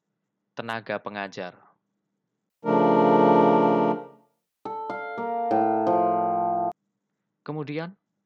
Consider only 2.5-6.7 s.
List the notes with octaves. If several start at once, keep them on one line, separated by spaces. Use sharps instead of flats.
C#3 F3 A3 D4 A#4
A4
F5
A#3
A2
F3